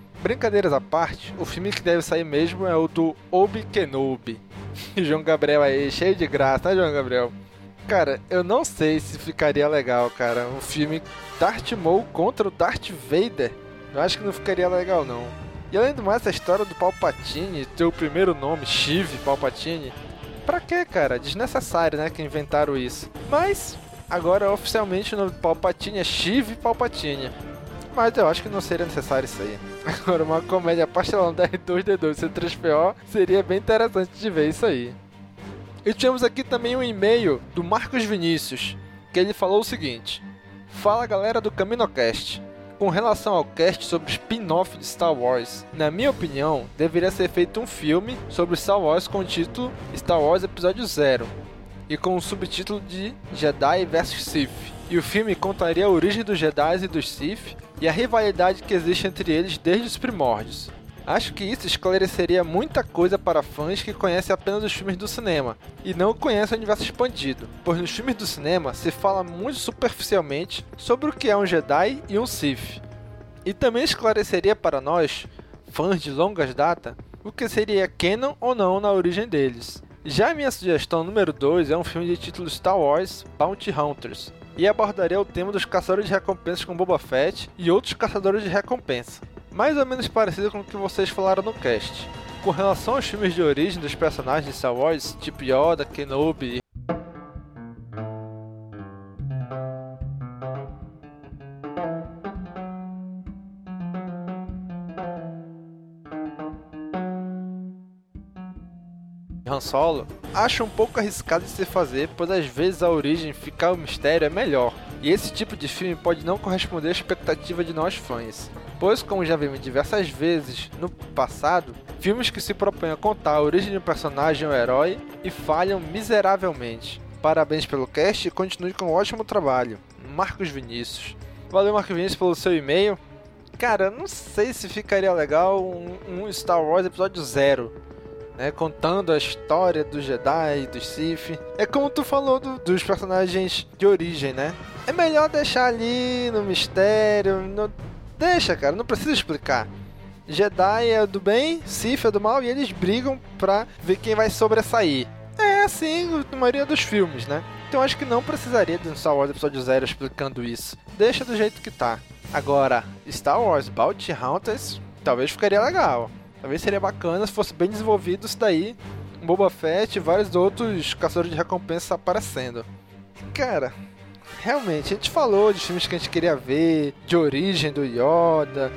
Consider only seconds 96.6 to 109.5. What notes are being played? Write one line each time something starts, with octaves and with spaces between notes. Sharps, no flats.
B2
E3
F3
D3
D3
A#2
A#2
G#2
A2
G#2
G2
C#3
C3
B2
C3
C#3
B2
C3
C#3
D3
D#3
D3
C#3
D3
C#3
D3
F3
E3
F3
G3
F#3
F3
F#3
G3
F#3
F3
F#3
F3
F#3
F#3
F3
E3
F#3
F3
E3
D3
D#3
D3
D#3
E3
D#3
F#3
G3
F#3
F3
F3